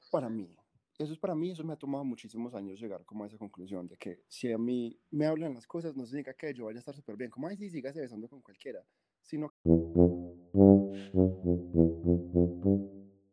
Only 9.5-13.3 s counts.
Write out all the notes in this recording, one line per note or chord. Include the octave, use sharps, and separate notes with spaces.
E2
F2
G2
F#2
F2
E2
F2
F2
G2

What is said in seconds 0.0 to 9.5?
para mí. Eso es para mí, eso me ha tomado muchísimos años llegar como a esa conclusión de que si a mí me hablan las cosas, no significa que yo vaya a estar súper bien, como, ay, sí, sígase besando con cualquiera, sino